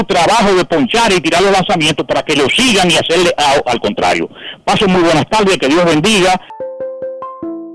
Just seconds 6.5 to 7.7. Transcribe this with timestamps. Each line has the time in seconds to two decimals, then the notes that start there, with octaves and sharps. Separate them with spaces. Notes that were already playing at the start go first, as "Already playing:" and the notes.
Already playing: A5
6.60 C5
6.81 C5
7.02 C5
7.22 C6
7.43 E4